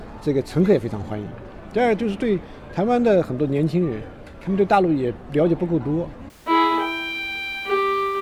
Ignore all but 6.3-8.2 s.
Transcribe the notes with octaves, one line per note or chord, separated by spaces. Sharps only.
E4 G#4
G5
G4